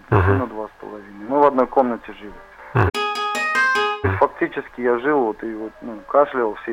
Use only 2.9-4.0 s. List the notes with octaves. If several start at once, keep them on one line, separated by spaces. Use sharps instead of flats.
G#4
G#4
D#5
C5
G#4